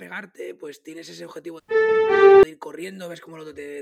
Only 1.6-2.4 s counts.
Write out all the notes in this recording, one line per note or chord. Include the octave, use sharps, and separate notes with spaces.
A4
G4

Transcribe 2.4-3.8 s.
de ir corriendo, ves cómo el otro te,